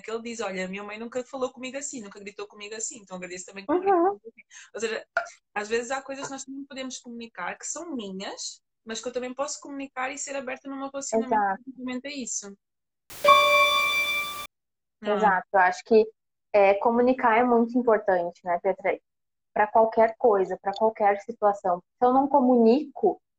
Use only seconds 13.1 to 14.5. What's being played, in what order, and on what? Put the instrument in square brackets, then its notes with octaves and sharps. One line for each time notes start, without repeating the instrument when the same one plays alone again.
[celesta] D5 C#6 [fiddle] D6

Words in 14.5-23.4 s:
Não. Exato, eu acho que é, comunicar é muito importante, né, Petra? Para qualquer coisa, para qualquer situação. Se eu não comunico,